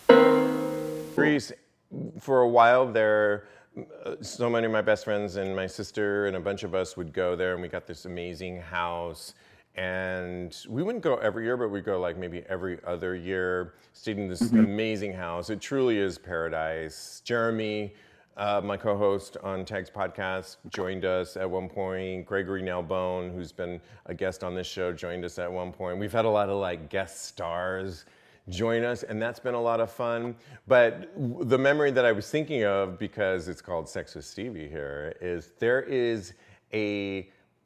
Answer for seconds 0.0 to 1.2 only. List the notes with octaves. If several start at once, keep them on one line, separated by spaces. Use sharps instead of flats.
D#3 A#3 C4 B4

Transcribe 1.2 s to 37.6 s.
Greece, for a while there, so many of my best friends and my sister and a bunch of us would go there, and we got this amazing house. And we wouldn't go every year, but we'd go like maybe every other year, stayed in this amazing house. It truly is paradise. Jeremy, uh, my co host on Tags Podcast, joined us at one point. Gregory Nelbone, who's been a guest on this show, joined us at one point. We've had a lot of like guest stars join us, and that's been a lot of fun. But the memory that I was thinking of, because it's called Sex with Stevie here, is there is a